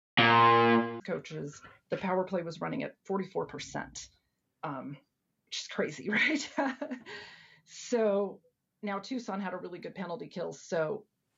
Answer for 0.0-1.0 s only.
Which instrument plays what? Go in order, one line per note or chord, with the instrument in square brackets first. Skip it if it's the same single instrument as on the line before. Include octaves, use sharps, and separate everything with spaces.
[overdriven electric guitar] A#2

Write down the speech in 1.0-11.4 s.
coaches, the power play was running at 44%, um, which is crazy, right? so now Tucson had a really good penalty kill, so